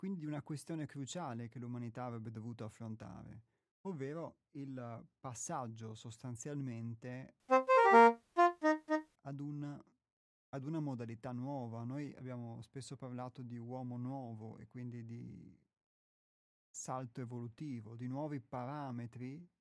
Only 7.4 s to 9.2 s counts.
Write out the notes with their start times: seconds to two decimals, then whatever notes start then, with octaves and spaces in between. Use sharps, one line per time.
7.51 C4 C5
7.69 C5
7.77 A#4
7.85 G4
7.93 A#3 A#4
8.38 F4
8.63 D#4
8.90 D#4